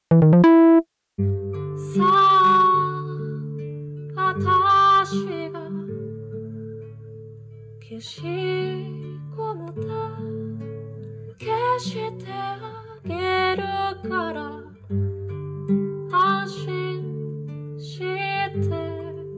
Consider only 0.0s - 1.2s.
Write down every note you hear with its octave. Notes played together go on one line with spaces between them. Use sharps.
E3
D#3
F3
E4